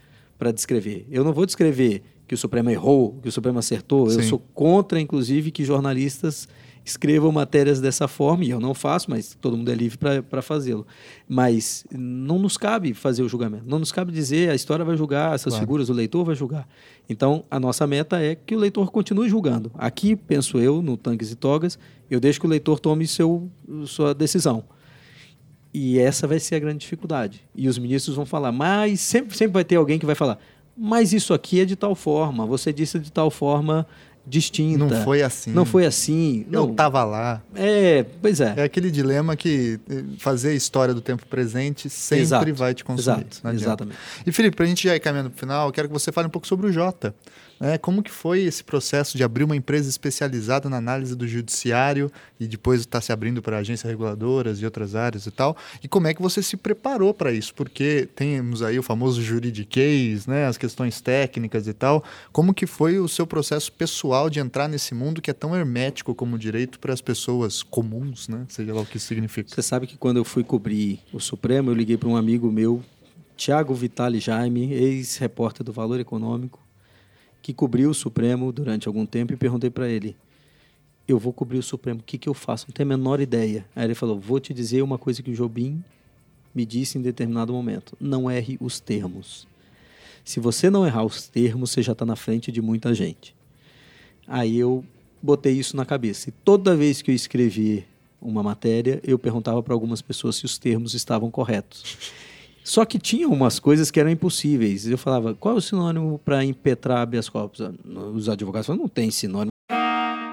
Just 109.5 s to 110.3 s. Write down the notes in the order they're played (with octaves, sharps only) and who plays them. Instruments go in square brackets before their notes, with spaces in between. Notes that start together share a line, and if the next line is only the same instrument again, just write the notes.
[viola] A#3 D#4 [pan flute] F#5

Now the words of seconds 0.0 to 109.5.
para descrever. Eu não vou descrever que o Supremo errou, que o Supremo acertou. Eu Sim. sou contra, inclusive, que jornalistas escrevam matérias dessa forma, e eu não faço, mas todo mundo é livre para fazê-lo. Mas não nos cabe fazer o julgamento, não nos cabe dizer a história vai julgar essas Claro. figuras, o leitor vai julgar. Então, a nossa meta é que o leitor continue julgando. Aqui, penso eu, no Tanques e Togas, eu deixo que o leitor tome seu, sua decisão. E essa vai ser a grande dificuldade. E os ministros vão falar, mas sempre, sempre vai ter alguém que vai falar, mas isso aqui é de tal forma, você disse de tal forma distinta. Não foi assim. Não foi assim. Eu Não. tava lá. É, pois é. É aquele dilema que eh, fazer a história do tempo presente sempre Exato. vai te consumir. Exato, exatamente. E Felipe, para a gente já ir caminhando para o final, eu quero que você fale um pouco sobre o Jota. Né? como que foi esse processo de abrir uma empresa especializada na análise do judiciário e depois está se abrindo para agências reguladoras e outras áreas e tal? E como é que você se preparou para isso? Porque temos aí o famoso juridiquês, né, as questões técnicas e tal. Como que foi o seu processo pessoal de entrar nesse mundo que é tão hermético como o direito para as pessoas comuns, né? Seja lá o que isso significa. Você sabe que quando eu fui cobrir o Supremo, eu liguei para um amigo meu, Tiago Vitali Jaime, ex-repórter do Valor Econômico, que cobriu o Supremo durante algum tempo e perguntei para ele: Eu vou cobrir o Supremo, o que, que eu faço? Não tenho a menor ideia. Aí ele falou: Vou te dizer uma coisa que o Jobim me disse em determinado momento: Não erre os termos. Se você não errar os termos, você já está na frente de muita gente. Aí eu botei isso na cabeça. E toda vez que eu escrevia uma matéria, eu perguntava para algumas pessoas se os termos estavam corretos. Só que tinha umas coisas que eram impossíveis. Eu falava, qual é o sinônimo para impetrar habeas corpus? Os advogados falavam, não tem sinônimo.